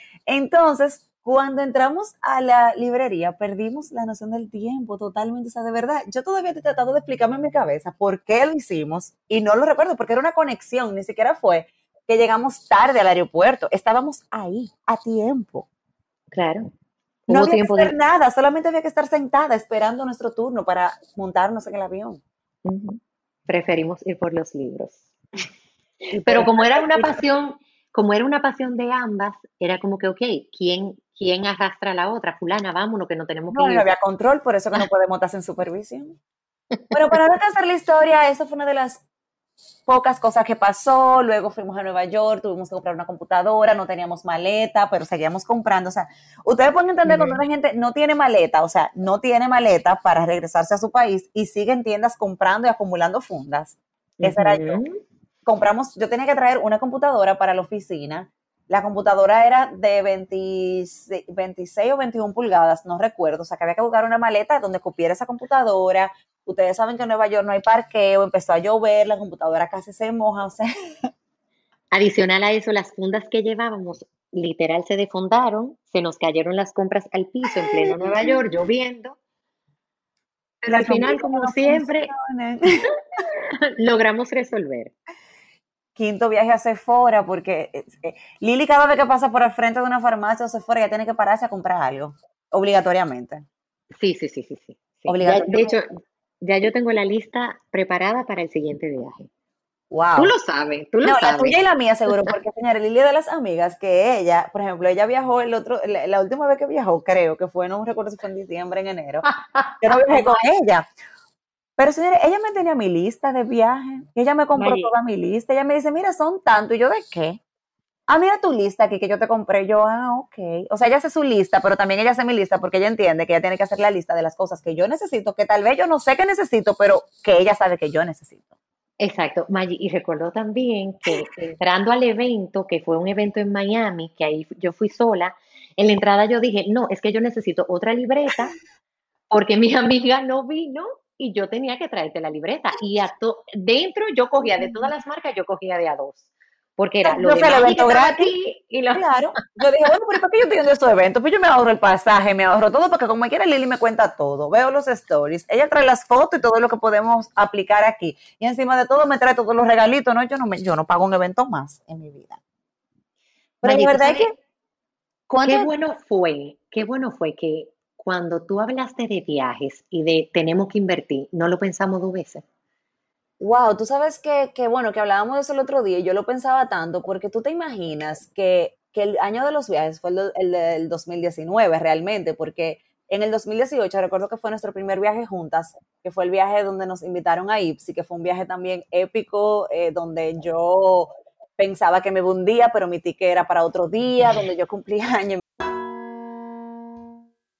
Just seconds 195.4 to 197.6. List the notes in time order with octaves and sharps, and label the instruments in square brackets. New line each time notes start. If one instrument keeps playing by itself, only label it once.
[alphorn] A#3 [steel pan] F#4 E5 E6 [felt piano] B5 G#6